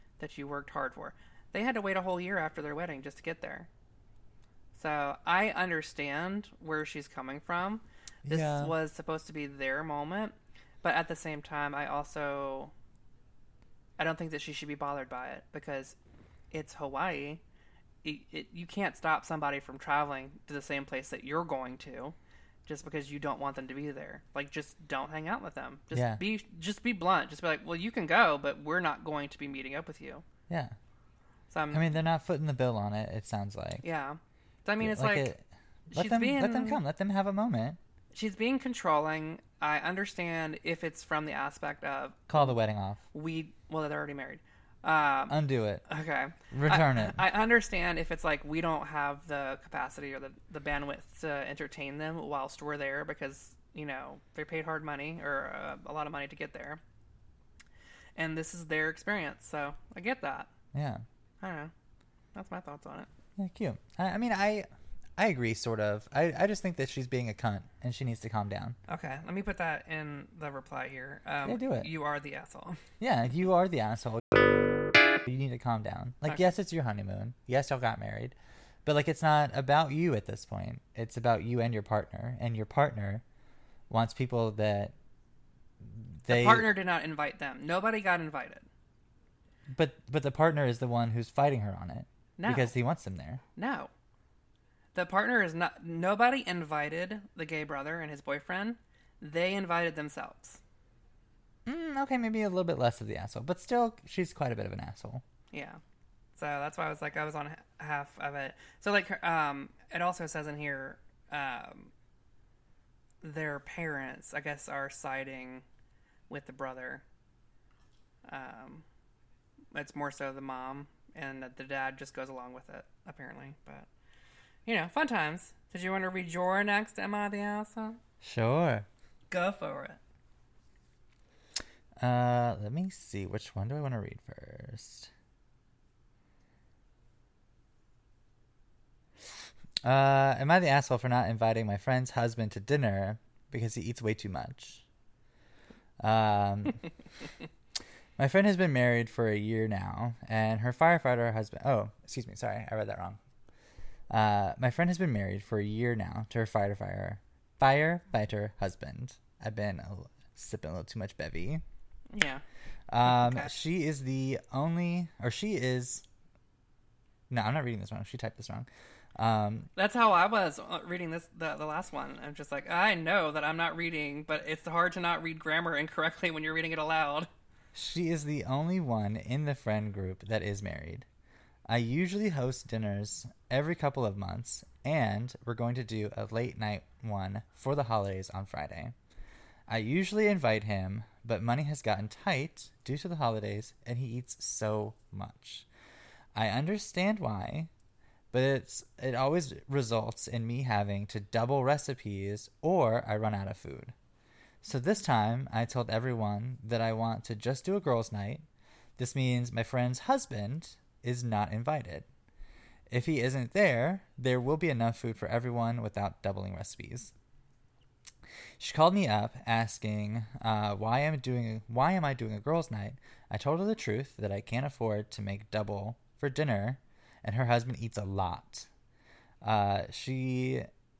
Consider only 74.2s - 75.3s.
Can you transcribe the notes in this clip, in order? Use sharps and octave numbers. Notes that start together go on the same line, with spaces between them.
G1 B3
D4 E4 F4 G#4 D5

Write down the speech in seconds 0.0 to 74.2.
that you worked hard for. They had to wait a whole year after their wedding just to get there. So I understand where she's coming from. This Yeah. was supposed to be their moment, but at the same time, I also I don't think that she should be bothered by it because it's Hawaii. It, it, you can't stop somebody from traveling to the same place that you're going to just because you don't want them to be there. Like just don't hang out with them. Just Yeah. be just be blunt. Just be like, "Well, you can go, but we're not going to be meeting up with you." Yeah. So I'm, I mean, they're not footing the bill on it. It sounds like. yeah. So I mean, it's like, it- let she's them being let them come. Let them have a moment. She's being controlling. I understand if it's from the aspect of Call the wedding off. we well they're already married. Um, Undo it. Okay. Return I, it. I understand if it's like we don't have the capacity or the, the bandwidth to entertain them whilst we're there because, you know, they paid hard money or uh, a lot of money to get there. And this is their experience. So I get that. Yeah. I don't know. That's my thoughts on it. Yeah, cute. I, I mean, I I agree, sort of. I, I just think that she's being a cunt and she needs to calm down. Okay. Let me put that in the reply here. Um, Yeah, do it. You are the asshole. Yeah, you are the asshole.